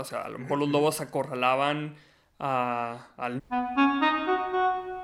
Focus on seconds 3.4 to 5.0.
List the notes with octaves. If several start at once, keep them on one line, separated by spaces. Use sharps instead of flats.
B3
C#4
D#4
F#4
F#4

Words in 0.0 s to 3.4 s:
sea, a lo mejor los lobos acorralaban al